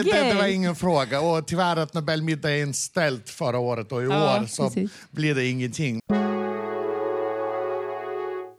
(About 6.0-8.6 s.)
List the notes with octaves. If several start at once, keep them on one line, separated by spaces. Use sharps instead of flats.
A2 G#3 F#4 G#4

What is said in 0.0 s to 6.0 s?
det, det var ingen fråga. Och tyvärr att Nobelmiddag är inställd förra året och i Ja, år så precis. blir det ingenting.